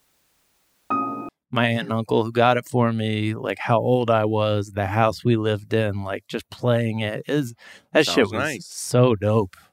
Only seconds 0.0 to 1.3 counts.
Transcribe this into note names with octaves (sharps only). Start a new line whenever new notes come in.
D#6